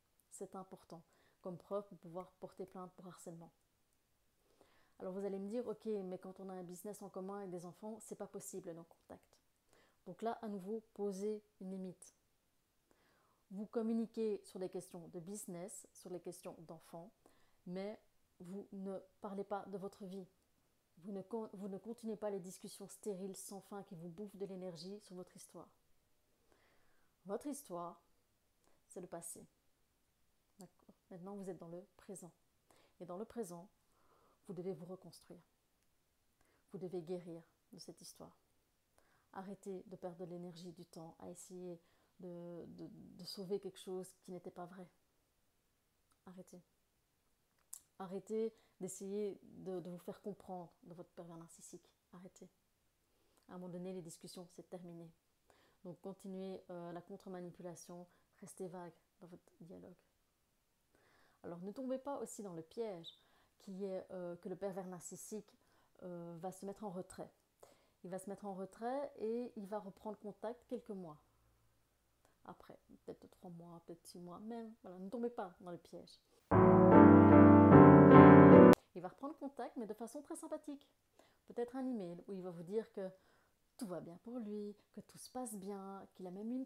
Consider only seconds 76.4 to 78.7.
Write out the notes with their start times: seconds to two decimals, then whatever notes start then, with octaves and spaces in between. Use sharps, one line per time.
76.51 A1 A2 F#3
76.91 G2 E3 A3 D4
77.30 G2 E3 A3 D4
77.71 F#2 D3 G3 C4
78.11 F#2 D3 G3 C4
78.51 A2 F#3 B3 D4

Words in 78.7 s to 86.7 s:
Il va reprendre contact, mais de façon très sympathique. Peut-être un email où il va vous dire que tout va bien pour lui, que tout se passe bien, qu'il a même eu une